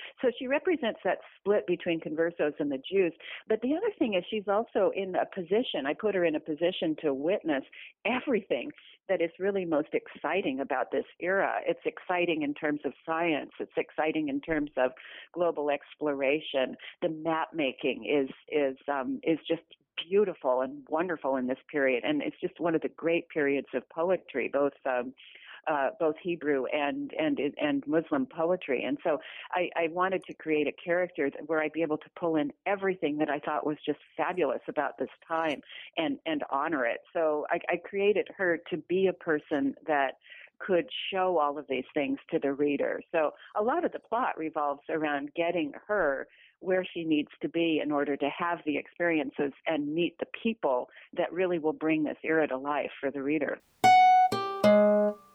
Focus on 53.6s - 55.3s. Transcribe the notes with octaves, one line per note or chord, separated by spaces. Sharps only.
F#5
G4
G#3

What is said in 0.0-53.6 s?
So she represents that split between conversos and the Jews. But the other thing is she's also in a position. I put her in a position to witness everything that is really most exciting about this era. It's exciting in terms of science. It's exciting in terms of global exploration. The map making is is um, is just beautiful and wonderful in this period, and it's just one of the great periods of poetry, both um, uh, both Hebrew and and and Muslim poetry. And so I, I wanted to create a character where I'd be able to pull in everything that I thought was just fabulous about this time and and honor it. So I, I created her to be a person that could show all of these things to the reader. So a lot of the plot revolves around getting her where she needs to be in order to have the experiences and meet the people that really will bring this era to life for the reader.